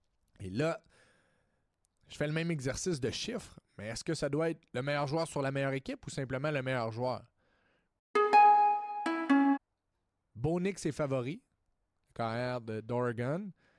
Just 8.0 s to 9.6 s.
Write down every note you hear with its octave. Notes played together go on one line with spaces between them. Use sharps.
G#4
G#5
E4
C#4